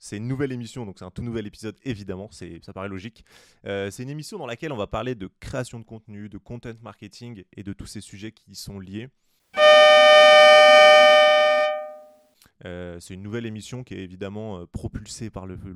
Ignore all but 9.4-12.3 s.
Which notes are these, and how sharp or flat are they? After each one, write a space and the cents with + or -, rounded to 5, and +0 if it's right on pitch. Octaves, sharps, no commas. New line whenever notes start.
D#5 -45 G5 -40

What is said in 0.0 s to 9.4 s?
C'est une nouvelle émission, donc c'est un tout nouvel épisode évidemment, ça paraît logique. Euh, c'est une émission dans laquelle on va parler de création de contenu, de content marketing et de tous ces sujets qui y sont liés.